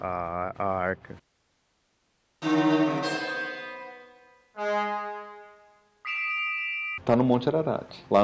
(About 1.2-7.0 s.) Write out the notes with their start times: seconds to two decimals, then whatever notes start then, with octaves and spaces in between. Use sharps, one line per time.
2.42 F#2 D3
2.86 C3
3.03 B3 C5
4.56 G#3
6.05 D#6 B6 C7 D7 E7 F7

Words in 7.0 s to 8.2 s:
Tá no Monte Ararat, lá